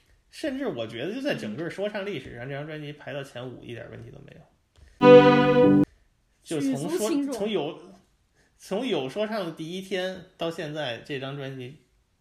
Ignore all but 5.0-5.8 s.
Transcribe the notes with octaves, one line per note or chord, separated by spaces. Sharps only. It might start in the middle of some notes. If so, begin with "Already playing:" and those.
Already playing: D3 G3 B3 D4 G4 B4
D3 G3 D4 G4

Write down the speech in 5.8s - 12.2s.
就从说从有从有说唱的第一天到现在，这张专辑